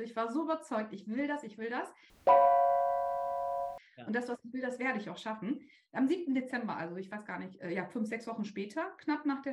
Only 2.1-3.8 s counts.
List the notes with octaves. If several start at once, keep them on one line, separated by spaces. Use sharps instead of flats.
C#5 F5 F#5 B5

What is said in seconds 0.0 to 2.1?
Ich war so überzeugt, ich will das, ich will das.